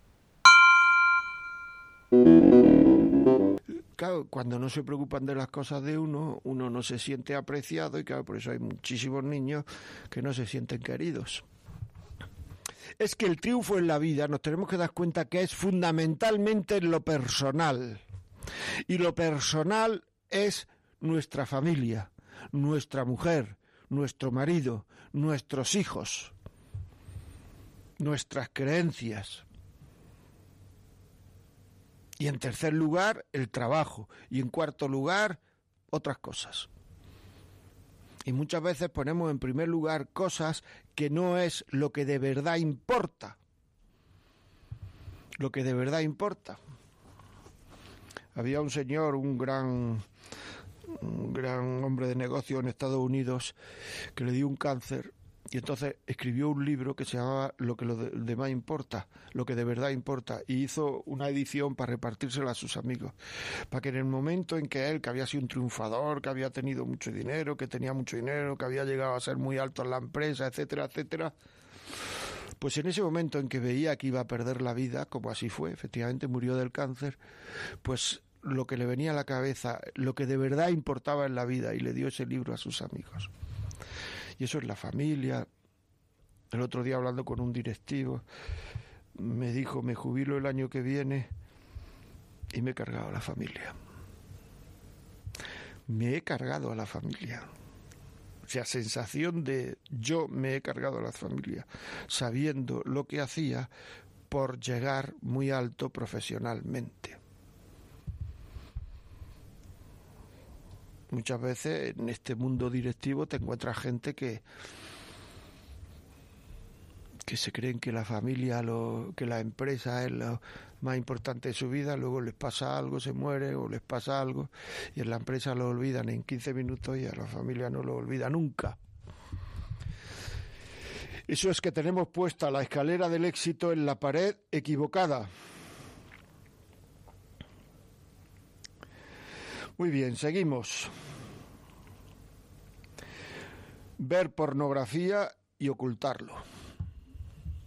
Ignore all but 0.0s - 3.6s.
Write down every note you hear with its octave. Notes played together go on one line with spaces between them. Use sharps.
C6 F6 D7
B2
E2
F#1
B2
D#1
C2
A1
C#2
C3
G2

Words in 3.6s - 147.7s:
claro, cuando no se preocupan de las cosas de uno, uno no se siente apreciado y claro, por eso hay muchísimos niños que no se sienten queridos. Es que el triunfo en la vida nos tenemos que dar cuenta que es fundamentalmente en lo personal. Y lo personal es nuestra familia, nuestra mujer, nuestro marido, nuestros hijos, nuestras creencias. Y en tercer lugar, el trabajo. Y en cuarto lugar, otras cosas. Y muchas veces ponemos en primer lugar cosas que no es lo que de verdad importa. Lo que de verdad importa. Había un señor, un gran un gran hombre de negocio en Estados Unidos que le dio un cáncer y entonces escribió un libro que se llamaba Lo que lo de, importa, lo que de verdad importa, y hizo una edición para repartírsela a sus amigos, para que en el momento en que él, que había sido un triunfador, que había tenido mucho dinero, que tenía mucho dinero, que había llegado a ser muy alto en la empresa, etcétera, etcétera, pues en ese momento en que veía que iba a perder la vida, como así fue, efectivamente murió del cáncer, pues lo que le venía a la cabeza, lo que de verdad importaba en la vida, y le dio ese libro a sus amigos y eso es la familia. El otro día hablando con un directivo, me dijo, me jubilo el año que viene y me he cargado a la familia. Me he cargado a la familia. O sea, sensación de yo me he cargado a la familia, sabiendo lo que hacía por llegar muy alto profesionalmente. Muchas veces en este mundo directivo te encuentras gente que que se creen que la familia, lo, que la empresa es lo más importante de su vida, luego les pasa algo, se muere o les pasa algo y en la empresa lo olvidan en 15 minutos y a la familia no lo olvida nunca. Eso es que tenemos puesta la escalera del éxito en la pared equivocada. Muy bien, seguimos. Ver pornografía y ocultarlo.